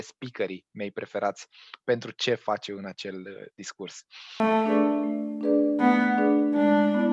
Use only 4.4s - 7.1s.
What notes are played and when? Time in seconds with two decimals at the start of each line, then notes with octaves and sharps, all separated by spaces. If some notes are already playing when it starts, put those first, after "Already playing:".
Already playing: A3
4.65 D4 G#4 B4 D5
5.04 A3
5.41 D4 G#4 B4 D5
5.80 A3 B3
6.17 D4 G#4 B4 D5
6.55 G#3 D4
6.94 B3 E4